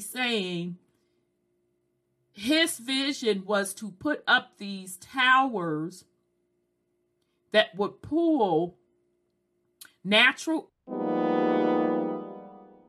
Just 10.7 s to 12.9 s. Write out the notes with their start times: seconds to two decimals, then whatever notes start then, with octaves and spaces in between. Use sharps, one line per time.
10.89 F3 G3 G#3 A#3 B3 D#4